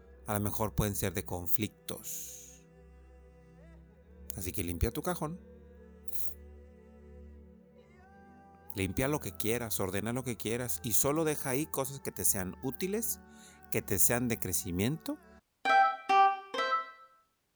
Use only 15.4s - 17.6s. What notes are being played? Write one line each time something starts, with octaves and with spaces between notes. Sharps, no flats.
E5 G5
G4
C5 E5